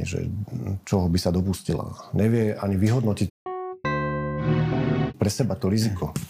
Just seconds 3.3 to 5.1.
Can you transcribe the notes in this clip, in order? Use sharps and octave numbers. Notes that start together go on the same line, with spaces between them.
F#4
D2 C5 B6
A#2 D#3 F#4
D2 C3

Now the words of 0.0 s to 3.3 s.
že čoho by sa dopustila. Nevie ani vyhodnotiť